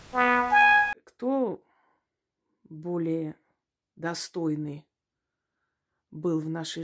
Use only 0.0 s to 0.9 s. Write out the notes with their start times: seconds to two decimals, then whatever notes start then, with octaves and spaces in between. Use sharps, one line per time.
0.14 B3
0.51 G#5